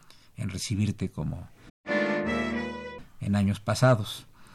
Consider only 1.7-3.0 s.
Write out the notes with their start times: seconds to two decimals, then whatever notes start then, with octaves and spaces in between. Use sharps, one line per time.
1.87 D#3 G#3 A3 B3 D4 F4
2.24 D#2 A#2 G#3 E5
2.57 B4